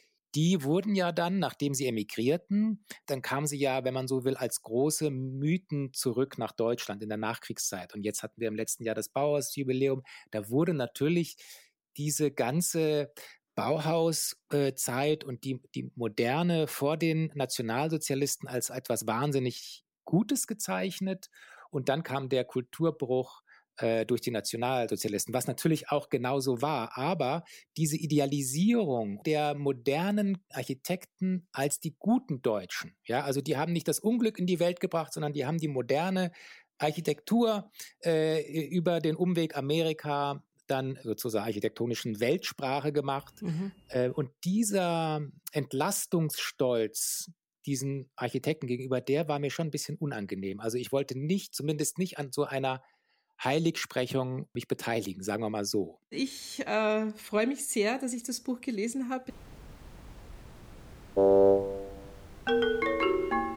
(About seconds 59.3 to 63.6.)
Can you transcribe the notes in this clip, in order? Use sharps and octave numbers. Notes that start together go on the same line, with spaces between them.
G2
B3 A#4
A4
E4 C#5
E4 F#4 G4
A#3 E4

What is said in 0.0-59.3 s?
die wurden ja dann, nachdem sie emigrierten, dann kamen sie ja, wenn man so will, als große Mythen zurück nach Deutschland in der Nachkriegszeit. Und jetzt hatten wir im letzten Jahr das Bauhausjubiläum. Da wurde natürlich diese ganze Bauhauszeit und die, die Moderne vor den Nationalsozialisten als etwas wahnsinnig Gutes gezeichnet. Und dann kam der Kulturbruch äh, durch die Nationalsozialisten, was natürlich auch genauso war. Aber diese Idealisierung der modernen Architekten als die guten Deutschen, ja, also die haben nicht das Unglück in die Welt gebracht, sondern die haben die moderne Architektur äh, über den Umweg Amerika dann sozusagen architektonischen Weltsprache gemacht. Mhm. Äh, und dieser Entlastungsstolz diesen Architekten gegenüber, der war mir schon ein bisschen unangenehm. Also ich wollte nicht, zumindest nicht an so einer Heiligsprechung mich beteiligen, sagen wir mal so. Ich äh, freue mich sehr, dass ich das Buch gelesen habe.